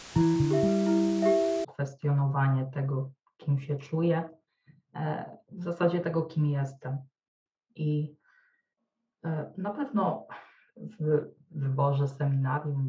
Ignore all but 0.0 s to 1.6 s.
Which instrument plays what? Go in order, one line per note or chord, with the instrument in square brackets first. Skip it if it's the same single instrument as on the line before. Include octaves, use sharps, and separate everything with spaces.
[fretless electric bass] E3 [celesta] E4
[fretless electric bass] D3
[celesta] G4 E5
[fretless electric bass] G3
[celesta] E4
G4 E5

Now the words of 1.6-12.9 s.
kwestionowanie tego, kim się czuję, e, w zasadzie tego, kim jestem. I na pewno w wyborze seminarium